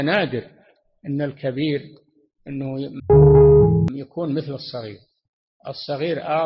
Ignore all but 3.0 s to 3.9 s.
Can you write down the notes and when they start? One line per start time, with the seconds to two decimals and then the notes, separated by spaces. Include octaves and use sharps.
3.10 D2 D3 G#4
3.22 A4
3.35 G#4
3.60 G#2 E3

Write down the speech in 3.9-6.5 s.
يكون مثل الصغير. الصغير